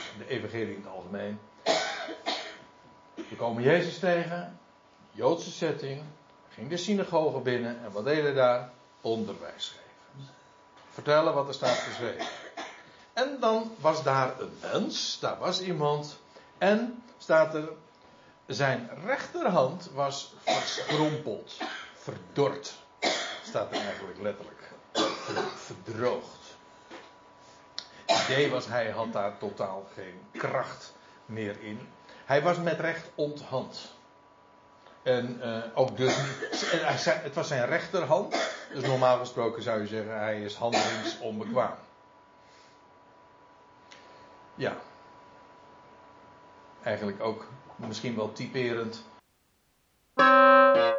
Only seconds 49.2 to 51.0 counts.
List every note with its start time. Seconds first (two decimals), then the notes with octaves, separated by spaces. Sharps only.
50.19 C4 C#5
50.75 A#2